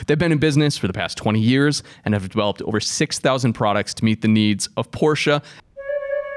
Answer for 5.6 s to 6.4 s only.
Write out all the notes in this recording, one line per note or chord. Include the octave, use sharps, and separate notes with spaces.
C#5
D5
C#5
D5
C#5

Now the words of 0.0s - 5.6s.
They've been in business for the past 20 years and have developed over 6,000 products to meet the needs of Porsche